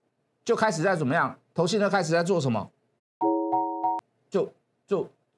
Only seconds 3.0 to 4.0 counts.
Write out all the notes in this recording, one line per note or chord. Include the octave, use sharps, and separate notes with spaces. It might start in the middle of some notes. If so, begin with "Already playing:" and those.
E4 G#4 C#5 F#5 A#5
F#5 A#5
F#5 A#5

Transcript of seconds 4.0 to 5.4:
就就